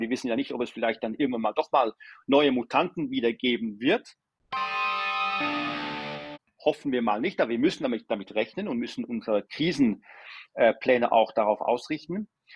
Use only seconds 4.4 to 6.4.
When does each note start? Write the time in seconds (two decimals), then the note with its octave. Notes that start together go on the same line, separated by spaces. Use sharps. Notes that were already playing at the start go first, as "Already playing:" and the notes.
4.53 A4 D5 G5 C6 D#6
5.40 E2 A#2 D4
5.72 D2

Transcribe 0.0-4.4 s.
Wir wissen ja nicht, ob es vielleicht dann irgendwann mal doch mal neue Mutanten wieder geben wird.